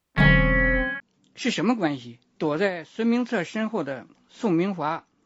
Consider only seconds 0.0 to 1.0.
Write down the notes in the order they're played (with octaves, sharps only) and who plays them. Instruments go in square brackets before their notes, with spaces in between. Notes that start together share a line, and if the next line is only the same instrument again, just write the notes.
[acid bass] E1 [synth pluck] D3 F#3 G#3 [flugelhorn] C4 [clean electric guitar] C#4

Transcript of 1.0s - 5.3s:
是什么关系？躲在孙明策身后的宋明华